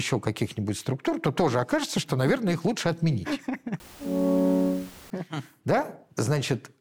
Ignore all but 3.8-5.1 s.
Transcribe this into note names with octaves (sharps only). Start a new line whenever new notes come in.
F#3 A3 C#4